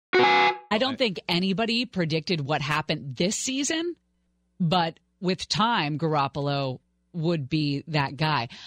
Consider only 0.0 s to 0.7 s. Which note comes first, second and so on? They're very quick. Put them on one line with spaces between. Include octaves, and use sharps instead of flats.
F#4 B4 G#5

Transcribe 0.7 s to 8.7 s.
I don't think anybody predicted what happened this season, but with time, Garoppolo would be that guy.